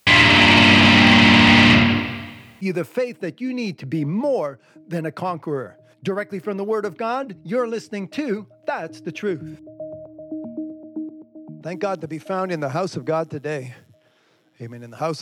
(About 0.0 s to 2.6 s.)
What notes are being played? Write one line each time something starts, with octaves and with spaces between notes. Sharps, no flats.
G2 A#2